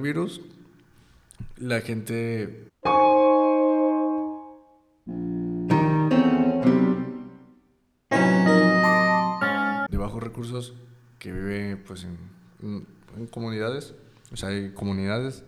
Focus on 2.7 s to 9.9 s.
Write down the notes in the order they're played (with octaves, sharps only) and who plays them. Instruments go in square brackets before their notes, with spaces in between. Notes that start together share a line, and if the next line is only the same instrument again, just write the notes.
[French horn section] D#4 [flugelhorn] C5 [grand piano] G#5 C#6
[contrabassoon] A#1
[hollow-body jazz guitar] D#3 G3
[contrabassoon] E2 [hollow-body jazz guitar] A3 C4 C#4
[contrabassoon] B1 [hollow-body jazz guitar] C3 G3
[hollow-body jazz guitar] A2 C3 F#3 [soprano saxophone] C#4 [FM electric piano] D#4 E4 B4
[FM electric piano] F3 D#4 A#4 [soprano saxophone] D#5
[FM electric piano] A5 C6 D6
[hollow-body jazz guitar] G#2 [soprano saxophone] C#4 [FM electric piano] F6 A6